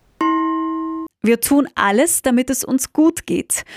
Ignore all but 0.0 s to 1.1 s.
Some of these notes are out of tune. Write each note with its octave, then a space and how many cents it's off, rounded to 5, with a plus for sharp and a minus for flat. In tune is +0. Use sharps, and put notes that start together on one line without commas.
E4 -35 C6 +20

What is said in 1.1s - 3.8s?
wir tun alles, damit es uns gut geht.